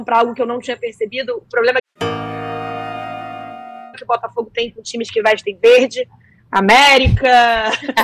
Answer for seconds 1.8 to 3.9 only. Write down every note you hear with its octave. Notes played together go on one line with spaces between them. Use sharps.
A1 A#3 D#5 F5 F#5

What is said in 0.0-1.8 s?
para algo que eu não tinha percebido. O problema